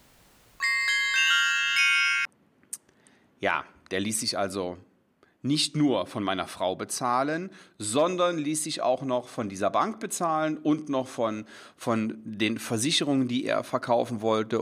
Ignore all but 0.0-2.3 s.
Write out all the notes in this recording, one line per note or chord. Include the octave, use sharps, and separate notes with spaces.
C#6 G#6 A#6 C7
G#6 C7 G7
G6 E7 F7
F6 G6 F#7
C#7 D#7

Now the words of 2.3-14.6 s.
ja, der ließ sich also nicht nur von meiner Frau bezahlen, sondern ließ sich auch noch von dieser Bank bezahlen und noch von, von den Versicherungen, die er verkaufen wollte.